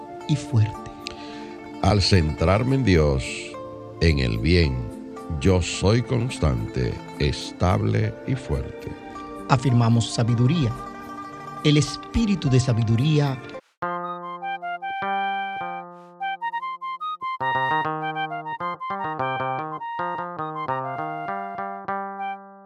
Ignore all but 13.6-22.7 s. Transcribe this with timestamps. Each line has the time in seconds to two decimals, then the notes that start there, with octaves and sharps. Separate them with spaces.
13.82 F3 C6
14.03 D#6
14.22 C6
14.42 G5
14.62 F5
14.82 G5
15.02 G3
15.61 F3
16.20 G5
16.41 A#5
16.53 A#5
16.61 C6
16.81 C6
17.00 D#6
17.21 C6
17.41 C3 A#5
17.55 C3
17.71 D#3
17.85 D#3
18.01 G5
18.15 G5
18.30 F5
18.45 A#5
18.60 F3 C6
18.80 C6
18.90 G3
18.99 A#5
19.04 D#3
19.19 C3 G5
19.40 C3
19.59 D#3
19.71 C6
19.80 A#5
19.99 F3
20.18 F3
20.39 D#3 D#6
20.54 C6
20.68 C3 A#5
20.83 F5
20.98 D#3
21.28 G3
21.58 G3
21.88 G3
22.18 G5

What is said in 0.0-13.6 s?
y fuerte. Al centrarme en Dios, en el bien, yo soy constante, estable y fuerte. Afirmamos sabiduría. El espíritu de sabiduría